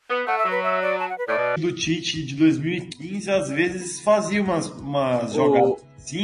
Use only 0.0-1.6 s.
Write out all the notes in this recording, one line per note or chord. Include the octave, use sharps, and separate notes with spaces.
B3
A3 F#5
E5
F#3
B4
E5
D5
A5
F#5
B4
A2 D5
B2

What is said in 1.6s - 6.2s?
do Tite de 2015 às vezes fazia umas, umas o, jogadas